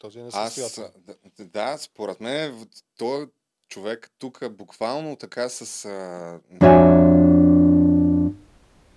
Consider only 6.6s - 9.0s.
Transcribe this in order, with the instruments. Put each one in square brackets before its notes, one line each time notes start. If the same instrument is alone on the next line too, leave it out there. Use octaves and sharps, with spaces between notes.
[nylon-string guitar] F2 D4 F#4 C#5 E5 G#5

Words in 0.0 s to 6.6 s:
Този е Аз, да, да, според мен, той човек тук буквално така с а,